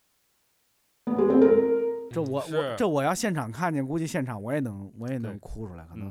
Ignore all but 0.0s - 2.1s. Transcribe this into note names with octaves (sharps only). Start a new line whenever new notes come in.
B3
G#3
C4
A#4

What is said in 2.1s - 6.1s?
这我我这我要现场看见，估计现场我也能我也能哭出来，可能嗯。